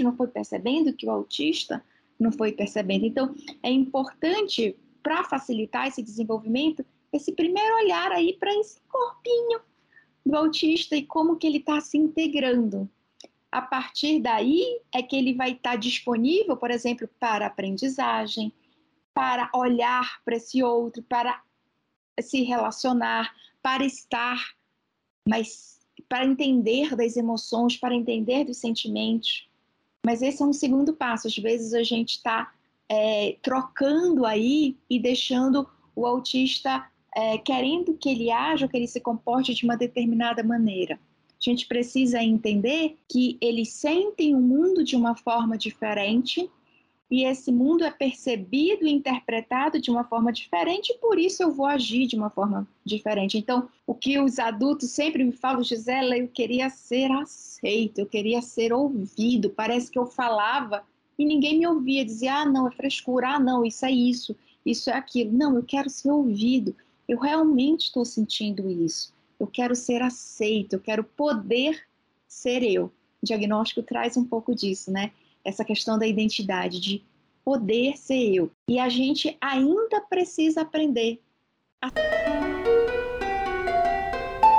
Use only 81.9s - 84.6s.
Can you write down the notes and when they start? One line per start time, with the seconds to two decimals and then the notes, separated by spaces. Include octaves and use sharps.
81.96 D#5
82.12 E5
82.27 D4
82.42 F#4
82.65 A#4
82.88 B4
83.21 G4
83.46 F#4
83.67 F5
83.85 G4
84.13 C5
84.43 A5